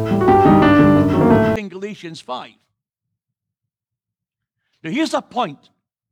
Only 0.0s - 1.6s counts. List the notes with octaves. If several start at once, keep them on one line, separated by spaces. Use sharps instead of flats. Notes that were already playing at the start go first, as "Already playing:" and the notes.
Already playing: A2
G3
F#4
G2 G4
D3 G3 D#4
G2 D4
D3 G3
F#2
D#3 F#3
A#3
A2 A3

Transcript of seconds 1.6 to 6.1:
in Galatians 5. Now, here's a point